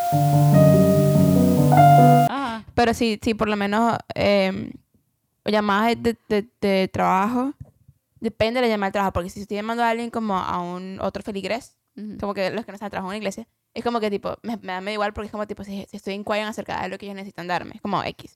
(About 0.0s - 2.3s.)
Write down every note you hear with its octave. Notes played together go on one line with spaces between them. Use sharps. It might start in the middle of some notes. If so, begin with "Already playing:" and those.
Already playing: F5
D3
D3
F#2 D#5
G3
D3
F#2
B3
D3
F#5
D3 F5
B3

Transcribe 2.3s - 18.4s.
Ajá. Pero sí, sí, por lo menos eh, llamadas de, de, de trabajo, depende de la llamada de trabajo, porque si estoy llamando a alguien como a un otro feligrés, Ujú. como que los que no están trabajando en una iglesia, es como que tipo, me, me da medio igual porque es como tipo, si, si estoy en inquiring acerca de lo que ellos necesitan darme, es como X.